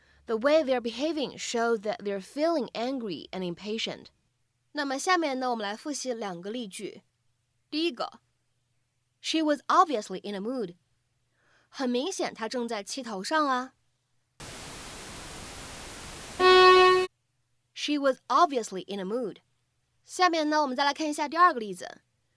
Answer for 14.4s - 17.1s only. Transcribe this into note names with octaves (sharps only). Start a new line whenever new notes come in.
F#4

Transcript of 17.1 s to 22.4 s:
She was obviously in a mood。下面呢，我们再来看一下第二个例子。